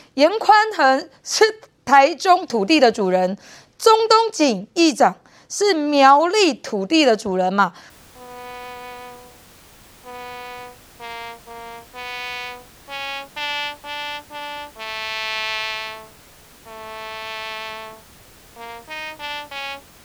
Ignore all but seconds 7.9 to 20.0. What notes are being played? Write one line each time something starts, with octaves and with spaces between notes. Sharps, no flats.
B3
B3
A#3
A#3
B3
C#4
D4
D4
D4
A3
A3
A#3
D#4
D4
C#4